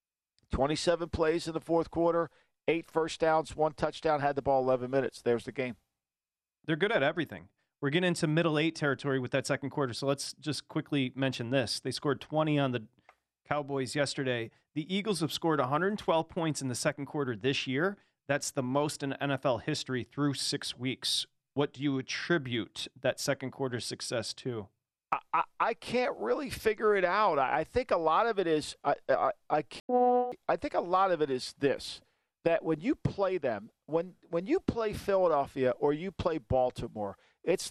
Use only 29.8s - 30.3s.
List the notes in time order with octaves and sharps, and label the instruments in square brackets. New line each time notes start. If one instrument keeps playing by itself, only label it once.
[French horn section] B3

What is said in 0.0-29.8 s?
27 plays in the fourth quarter, eight first downs, one touchdown, had the ball 11 minutes. There's the game. They're good at everything. We're getting into middle eight territory with that second quarter. So let's just quickly mention this. They scored 20 on the Cowboys yesterday. The Eagles have scored 112 points in the second quarter this year. That's the most in NFL history through six weeks. What do you attribute that second quarter success to? I, I, can't really figure it out. I, I think a lot of it is I, I, I,